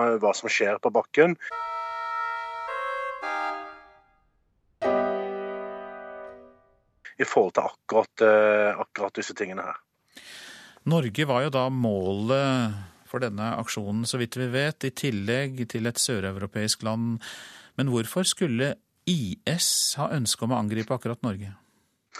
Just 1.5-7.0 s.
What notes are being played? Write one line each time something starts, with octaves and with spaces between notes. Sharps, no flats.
A#4 E5
C5 C#5
D#4 G4 F5 G#5
G3 B3 G4 C#5 D#5 E5